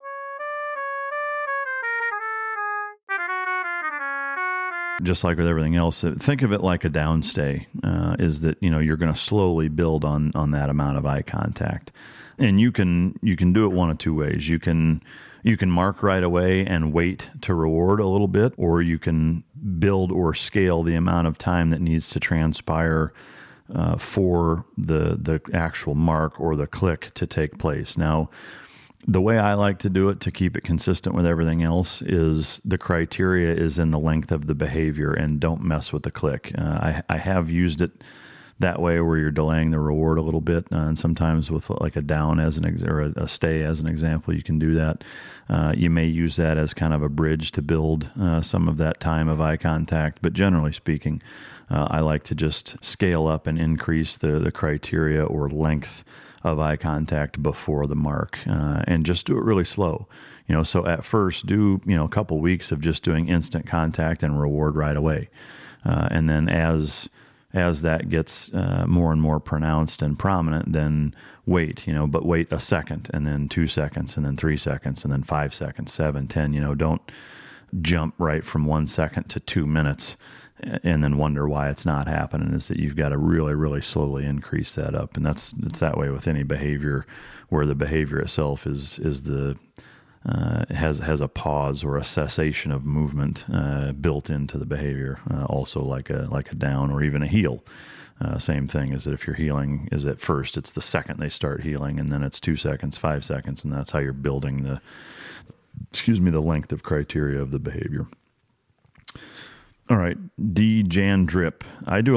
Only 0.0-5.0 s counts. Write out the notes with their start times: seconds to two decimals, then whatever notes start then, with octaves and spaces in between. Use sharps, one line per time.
0.03 C#5
0.39 D5
0.76 C#5
1.12 D5
1.47 C#5
1.66 C5
1.83 A#4
2.01 A#4
2.12 G#4
2.20 A4
2.56 G#4
3.10 G4
3.19 F4
3.28 F#4
3.46 F#4
3.64 F4
3.83 D#4
3.91 D4
4.00 C#4
4.36 F#4
4.71 F4